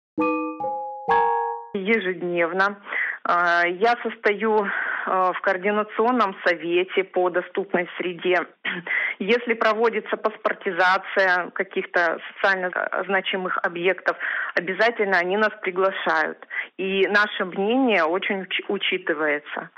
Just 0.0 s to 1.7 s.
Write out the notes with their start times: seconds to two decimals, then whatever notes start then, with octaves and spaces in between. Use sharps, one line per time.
0.18 D#4 B4 A5 D6 D#7
0.60 C5 G#5
1.08 A#4 G5 G#5 A#5 C#6 G#6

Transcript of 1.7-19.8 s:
ежедневно. А, я состою а, в координационном совете по доступной среде. Если проводится паспортизация каких-то социально значимых объектов, обязательно они нас приглашают. И наше мнение очень учитывается.